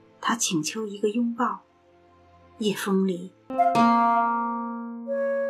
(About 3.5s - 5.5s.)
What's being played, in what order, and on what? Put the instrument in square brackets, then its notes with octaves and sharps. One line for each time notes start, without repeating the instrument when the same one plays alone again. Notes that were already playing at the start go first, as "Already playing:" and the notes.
Already playing: [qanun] C4
[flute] F5
[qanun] A#3 [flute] F5
[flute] C#5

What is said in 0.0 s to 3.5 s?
他请求一个拥抱，夜风里。